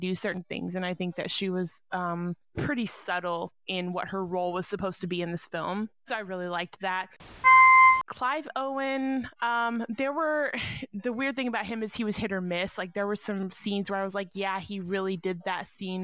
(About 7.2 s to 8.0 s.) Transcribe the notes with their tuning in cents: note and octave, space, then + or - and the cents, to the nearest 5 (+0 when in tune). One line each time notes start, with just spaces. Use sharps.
C6 -10